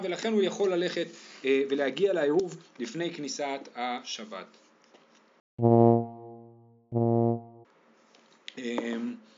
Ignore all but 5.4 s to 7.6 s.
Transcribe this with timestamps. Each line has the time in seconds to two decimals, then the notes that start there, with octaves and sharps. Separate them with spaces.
5.60 A#2
6.93 A#2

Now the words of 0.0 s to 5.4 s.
ולכן הוא יכול ללכת אה, ולהגיע לעירוב לפני כניסת השבת.